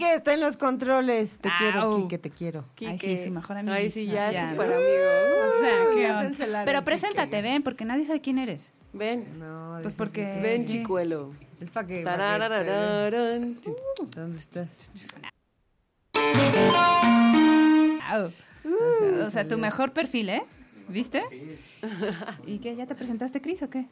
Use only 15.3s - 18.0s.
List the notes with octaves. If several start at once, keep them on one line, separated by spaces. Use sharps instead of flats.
D3 A4
A#2 C#4
G3 A4
F5 C6
A#3
D#4